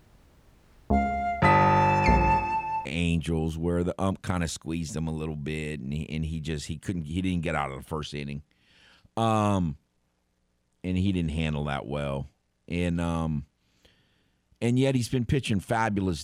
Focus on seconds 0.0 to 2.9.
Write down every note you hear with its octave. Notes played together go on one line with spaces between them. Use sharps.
C#2 F5
G1 A5 D#6 B6
A#1 C7 D7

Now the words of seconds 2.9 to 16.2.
Angels, where the ump kind of squeezed him a little bit, and he, and he just he couldn't he didn't get out of the first inning, um, and he didn't handle that well, and um, and yet he's been pitching fabulous